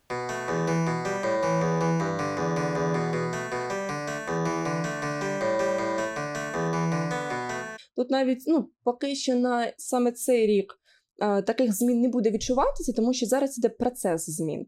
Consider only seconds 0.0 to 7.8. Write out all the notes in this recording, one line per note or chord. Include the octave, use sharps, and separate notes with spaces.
B2
A3
E2
E3
B2
G3
A2
E3
E2
E3
G2
D3
E2
D3
E2
B2
B2
A3
B2
G3
D3
A3
E2
E3
D3
A3
D3
G3
A2
G3
A2
A3
D3
A3
E2
E3
D3
B3
B2
A3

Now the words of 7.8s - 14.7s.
Тут навіть ну, поки що на саме цей рік таких змін не буде відчуватися, тому що зараз іде процес змін.